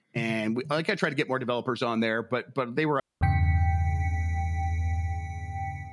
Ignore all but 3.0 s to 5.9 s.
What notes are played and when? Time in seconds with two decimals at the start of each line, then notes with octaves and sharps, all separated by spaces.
3.21 E2 G2 C#3 G5 B6 C#7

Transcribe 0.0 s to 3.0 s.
and we, like I tried to get more developers on there, but but they were